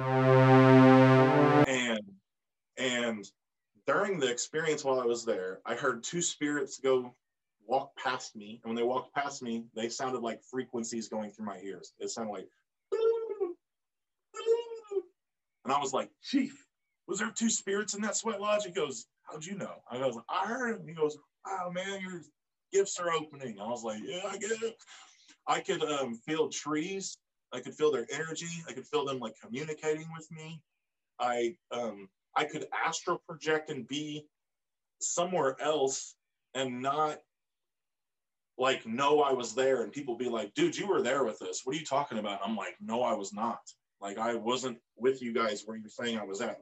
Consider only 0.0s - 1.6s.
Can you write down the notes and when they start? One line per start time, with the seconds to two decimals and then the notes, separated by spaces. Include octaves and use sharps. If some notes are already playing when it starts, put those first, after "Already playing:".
Already playing: C3
1.14 D3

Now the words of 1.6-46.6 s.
And and during the experience while I was there, I heard two spirits go walk past me. And when they walked past me, they sounded like frequencies going through my ears. It sounded like and I was like, Chief, was there two spirits in that sweat lodge? He goes, How'd you know? I goes, I heard him. He goes, Wow, man, your gifts are opening. I was like, Yeah, I get it. I could um, feel trees. I could feel their energy. I could feel them like communicating with me. I um, I could astral project and be somewhere else and not like know I was there and people be like, dude, you were there with us. What are you talking about? I'm like, no, I was not. Like I wasn't with you guys where you're saying I was at.